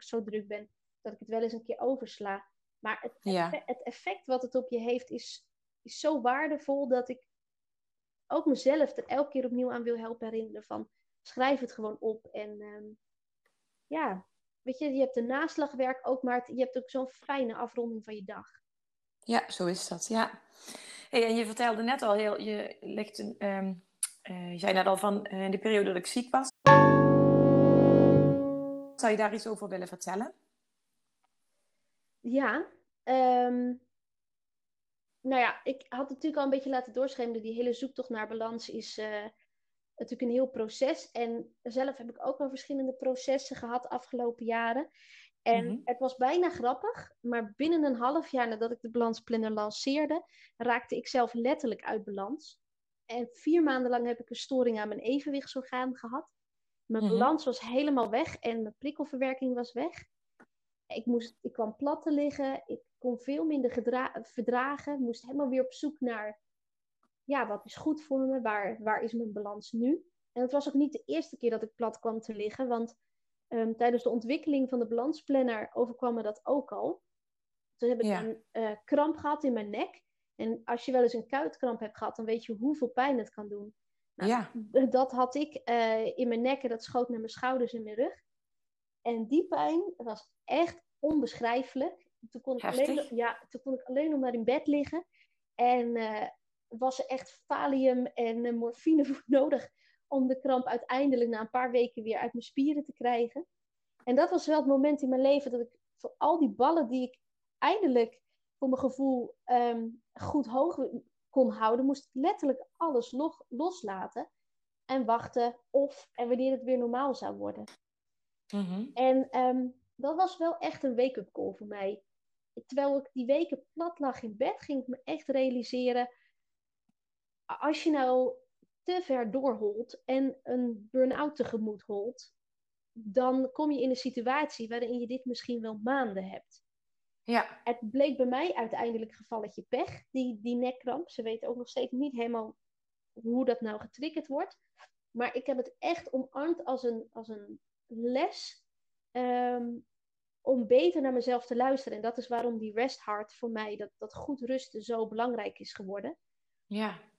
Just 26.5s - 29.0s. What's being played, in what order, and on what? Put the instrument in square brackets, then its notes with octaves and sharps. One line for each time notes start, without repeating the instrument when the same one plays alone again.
[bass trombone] G1 [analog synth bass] D3 [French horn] C#4 [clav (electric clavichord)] C#5 A5